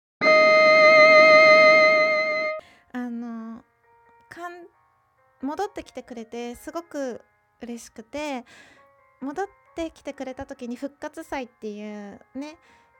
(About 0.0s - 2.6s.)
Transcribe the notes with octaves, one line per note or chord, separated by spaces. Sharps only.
D#5 C7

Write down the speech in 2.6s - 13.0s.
あのかん戻ってきてくれてすごく嬉しくて戻ってきてくれた時に復活祭っていうね